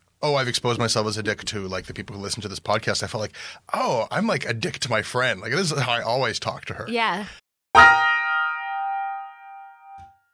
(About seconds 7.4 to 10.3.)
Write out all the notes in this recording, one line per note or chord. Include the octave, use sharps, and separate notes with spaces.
G5 A#5 D#6 F6 A#6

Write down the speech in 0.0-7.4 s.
oh, I've exposed myself as a dick to like the people who listen to this podcast. I felt like, oh, I'm like a dick to my friend. Like this is how I always talk to her. Yeah.